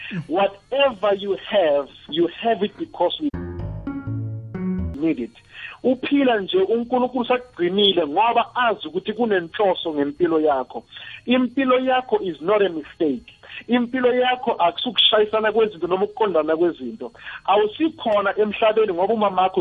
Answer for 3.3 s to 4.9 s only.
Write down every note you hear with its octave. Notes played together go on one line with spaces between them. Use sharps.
F2
G#1
C#4
A2
F#3
E2